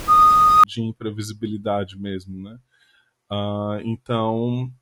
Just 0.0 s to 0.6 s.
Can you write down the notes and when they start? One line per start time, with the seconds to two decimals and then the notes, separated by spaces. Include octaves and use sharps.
0.08 D#6